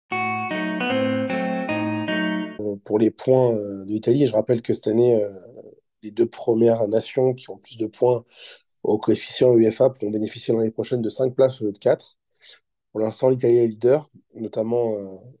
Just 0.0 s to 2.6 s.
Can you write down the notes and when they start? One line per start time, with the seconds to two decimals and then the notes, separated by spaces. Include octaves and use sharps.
0.11 A2 F#4
0.51 F#3 A3 D#4
0.80 B3
0.90 A2 C4
1.29 F#3 A3 C4
1.69 A2 D#4
2.08 F#3 A3 D#4